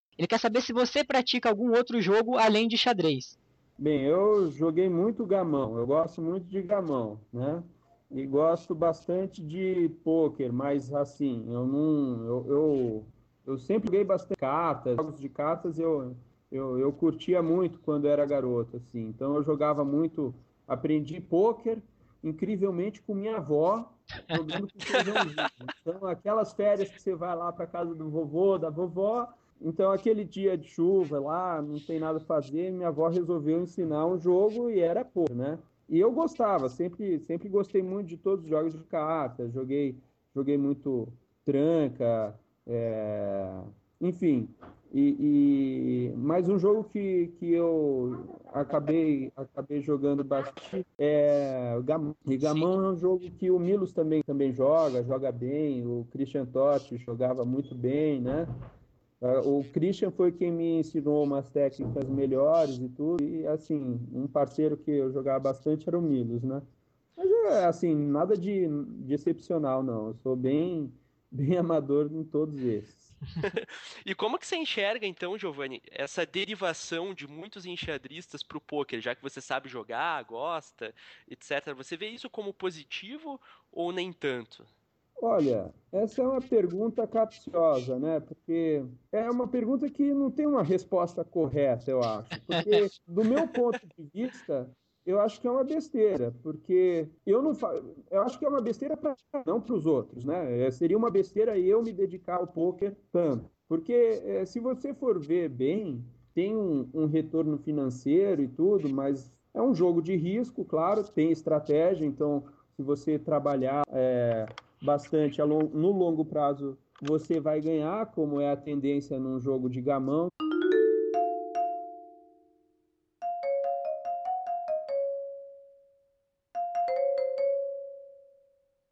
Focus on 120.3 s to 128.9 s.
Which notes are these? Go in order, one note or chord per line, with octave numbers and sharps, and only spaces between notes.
D#4
F4
F#4
A4
F5
F5
F5
C#5
F5
D#5
F5
F#5
F5
D#5
C#5
F5
F5
C5
C#5
C5
C#5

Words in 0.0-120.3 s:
Ele quer saber se você pratica algum outro jogo além de xadrez. Bem, eu joguei muito gamão, eu gosto muito de gamão, né? E gosto bastante de pôquer, mas assim, eu não. Eu, eu, eu sempre joguei bastante cartas, jogos de cartas eu, eu, eu curtia muito quando era garoto, assim. Então eu jogava muito, aprendi pôquer, incrivelmente com minha avó, jogando com feijãozinho. Então, aquelas férias que você vai lá para casa do vovô, da vovó, então, aquele dia de chuva lá, não tem nada a fazer, minha avó resolveu ensinar um jogo e era pô, né? E eu gostava, sempre, sempre gostei muito de todos os jogos de cartas, joguei, joguei muito tranca, é... enfim. E, e, mas um jogo que, que eu acabei, acabei jogando bastante é o Gamão. E Gamão é um jogo que o Milos também, também joga, joga bem, o Christian Totti jogava muito bem, né? Ah, o Christian foi quem me ensinou umas técnicas melhores e tudo. E, assim, um parceiro que eu jogava bastante era o Milos, né? Mas, é, assim, nada de, de excepcional, não. Eu sou bem, bem amador em todos esses. e como que você enxerga, então, Giovanni, essa derivação de muitos enxadristas para o poker, já que você sabe jogar, gosta, etc. Você vê isso como positivo ou nem tanto? Olha, essa é uma pergunta capciosa, né? Porque é uma pergunta que não tem uma resposta correta, eu acho. Porque, do meu ponto de vista, eu acho que é uma besteira, porque eu não fa... eu acho que é uma besteira para não para os outros, né? É, seria uma besteira eu me dedicar ao poker tanto, porque é, se você for ver bem, tem um, um retorno financeiro e tudo, mas é um jogo de risco, claro, tem estratégia, então se você trabalhar é, bastante no longo prazo você vai ganhar, como é a tendência num jogo de gamão,